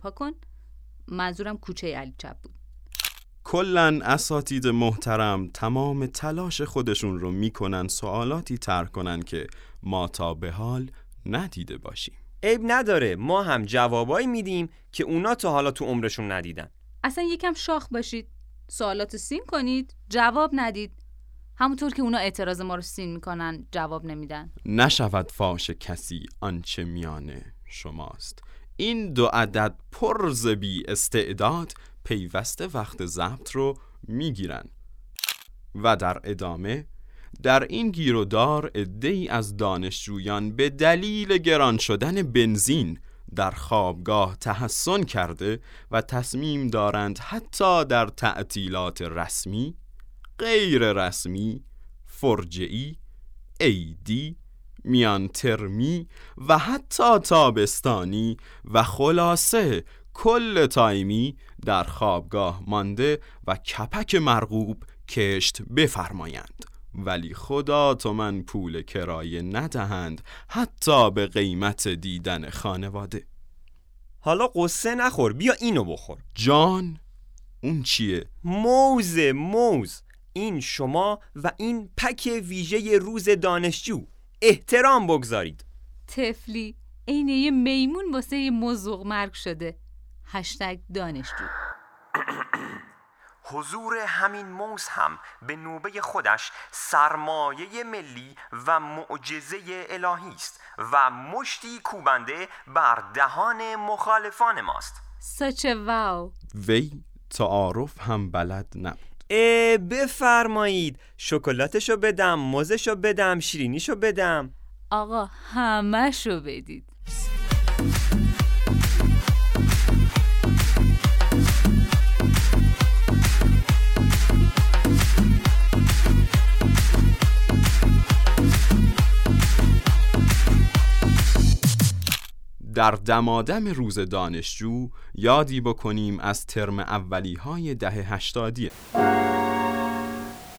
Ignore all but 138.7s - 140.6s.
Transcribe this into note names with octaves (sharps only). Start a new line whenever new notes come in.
G2 G#3 A#3 F4 C#5 F5 F#5 A#5